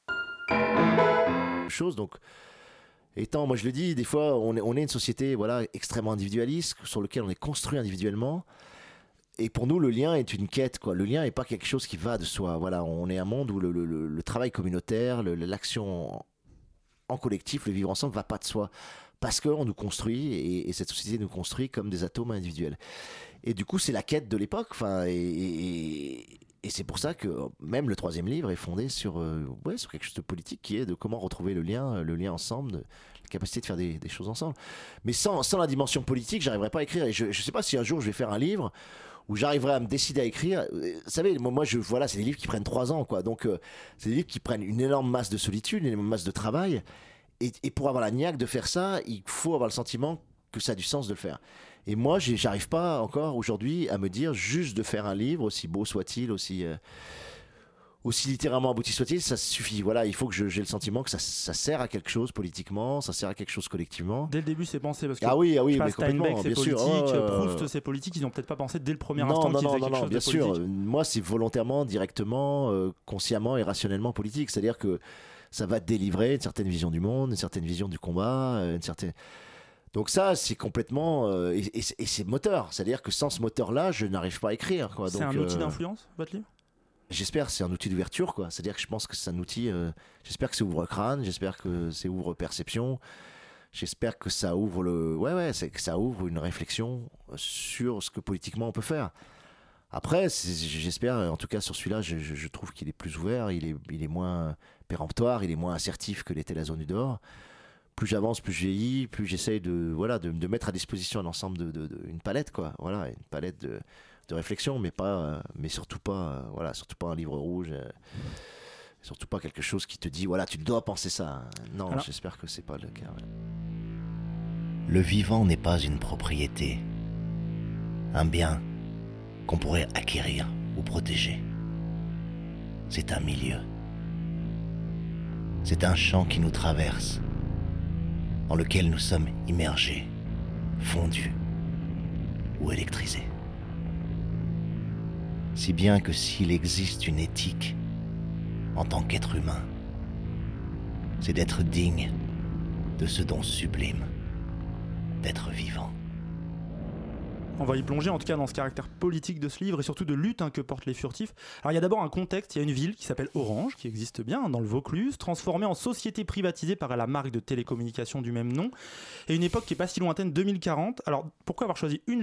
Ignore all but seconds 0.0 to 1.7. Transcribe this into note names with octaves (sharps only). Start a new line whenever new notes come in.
F6
F1 D7
F#2 A2 E3
G#4 A4 B4 E5
F2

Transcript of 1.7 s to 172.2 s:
chose. Donc, étant, moi je le dis, des fois on est, on est une société voilà extrêmement individualiste sur lequel on est construit individuellement. Et pour nous, le lien est une quête, quoi. Le lien n'est pas quelque chose qui va de soi. Voilà, on est un monde où le, travail communautaire, l'action en collectif, le vivre ensemble, va pas de soi parce qu'on nous construit et, et, cette société nous construit comme des atomes individuels. Et du coup, c'est la quête de l'époque. Enfin, et, et c'est pour ça que même le troisième livre est fondé sur, euh, ouais, sur quelque chose de politique qui est de comment retrouver le lien, le lien ensemble, la capacité de faire des, choses ensemble. Mais sans, sans la dimension politique, j'arriverai pas à écrire. Et je, je sais pas si un jour je vais faire un livre où j'arriverai à me décider à écrire. Vous savez, moi, je, voilà, c'est des livres qui prennent trois ans, quoi. Donc, euh, c'est des livres qui prennent une énorme masse de solitude, une énorme masse de travail. Et, et, pour avoir la niaque de faire ça, il faut avoir le sentiment que ça a du sens de le faire. Et moi, j'arrive pas encore aujourd'hui à me dire juste de faire un livre, aussi beau soit-il, aussi, euh, aussi littéralement abouti soit-il, ça suffit. Voilà, il faut que j'ai le sentiment que ça, ça, sert à quelque chose politiquement, ça sert à quelque chose collectivement. Dès le début, c'est pensé parce que ah oui, ah oui, mais Steinbeck, c'est politique, oh, Proust, c'est politique. Ils ont peut-être pas pensé dès le premier non, instant non, non, non, non, chose bien sûr. politique. Moi, c'est volontairement, directement, euh, consciemment et rationnellement politique. C'est-à-dire que ça va délivrer une certaine vision du monde, une certaine vision du combat, une certaine. Donc ça, c'est complètement euh, et, et, et c'est moteur. C'est-à-dire que sans ce moteur-là, je n'arrive pas à écrire. quoi. C'est un outil euh, d'influence, votre livre? J'espère, c'est un outil d'ouverture, quoi. C'est-à-dire que je pense que c'est un outil. euh, j'espère que c'est ouvre crâne. J'espère que c'est ouvre perception. J'espère que ça ouvre le. Ouais, ouais, c'est que ça ouvre une réflexion sur ce que politiquement on peut faire. Après, j'espère, en tout cas sur celui-là, je, je, je, trouve qu'il est plus ouvert, il est, il est moins péremptoire, il est moins assertif que l'était la zone du dehors. Plus j'avance, plus je vieillis, plus j'essaye de, voilà, de, de, mettre à disposition un ensemble de, de, de, une palette, quoi. Voilà, une palette de, de réflexion, mais pas, euh, mais surtout pas, euh, voilà, surtout pas un livre rouge. Euh, surtout pas quelque chose qui te dit, voilà, tu dois penser ça. Non, j'espère que c'est pas le cas. Ouais. Le vivant n'est pas une propriété, un bien qu'on pourrait acquérir ou protéger. C'est un milieu. C'est un champ qui nous traverse, dans lequel nous sommes immergés, fondus ou électrisés. Si bien que s'il existe une éthique en tant qu'être humain, c'est d'être digne de ce don sublime d'être vivant. On va y plonger en tout cas dans ce caractère politique de ce livre et surtout de lutte hein, que portent les furtifs. Alors il y a d'abord un contexte, il y a une ville qui s'appelle Orange, qui existe bien dans le Vaucluse, transformée en société privatisée par la marque de télécommunications du même nom, et une époque qui est pas si lointaine, 2040. Alors pourquoi avoir choisi une